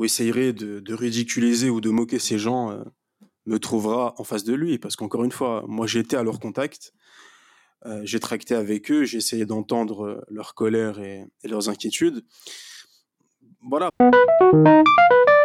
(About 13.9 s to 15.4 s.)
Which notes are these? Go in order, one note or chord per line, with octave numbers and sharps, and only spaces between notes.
B3
B4
E5
F#4
D#3
D#4
D6
F5
B4
D5